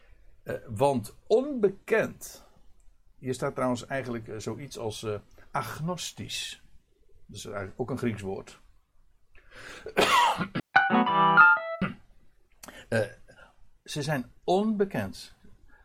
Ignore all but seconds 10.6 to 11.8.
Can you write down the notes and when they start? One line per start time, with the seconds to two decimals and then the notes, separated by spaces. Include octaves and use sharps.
10.76 G5 F#6
10.90 F#3 A3 B3 F#4
11.06 E3 G3 D5 B5
11.37 A5 D#6 F6
11.57 E5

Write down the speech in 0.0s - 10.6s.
Uh, eh, want onbekend. Hier staat trouwens eigenlijk uh, zoiets als uh, agnostisch. Dat is eigenlijk ook een Grieks woord.